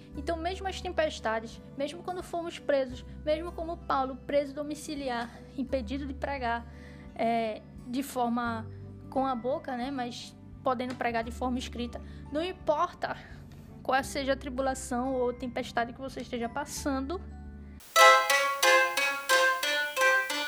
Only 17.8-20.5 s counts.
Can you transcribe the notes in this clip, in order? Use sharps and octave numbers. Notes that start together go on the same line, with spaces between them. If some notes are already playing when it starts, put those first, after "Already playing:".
G#4 C5 E5
C#4
F4 G#4 C5
C#4
F4 G#4 C5
D4
G4 C5
D4